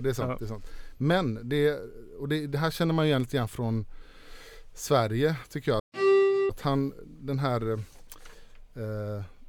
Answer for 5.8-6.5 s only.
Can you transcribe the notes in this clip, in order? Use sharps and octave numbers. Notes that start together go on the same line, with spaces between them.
G4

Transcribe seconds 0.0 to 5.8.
Det är sant. Ja. Det är sant. Men det, och det, det här känner man ju igen lite grann från Sverige tycker jag.